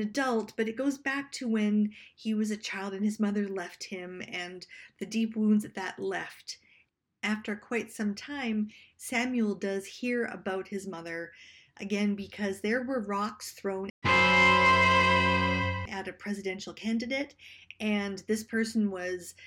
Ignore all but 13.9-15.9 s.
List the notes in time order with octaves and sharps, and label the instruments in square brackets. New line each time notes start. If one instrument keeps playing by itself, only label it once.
[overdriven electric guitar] F#2 [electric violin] C5 B5 [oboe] C6